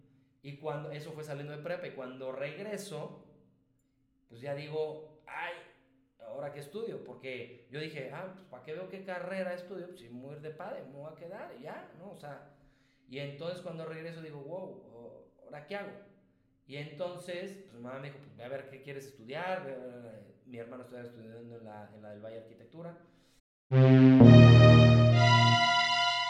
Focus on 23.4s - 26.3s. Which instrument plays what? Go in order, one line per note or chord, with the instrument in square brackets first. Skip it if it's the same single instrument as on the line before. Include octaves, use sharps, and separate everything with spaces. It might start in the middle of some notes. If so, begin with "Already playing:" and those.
[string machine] C3
[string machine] D#2 D#5 [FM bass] A#2
[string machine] F5 B5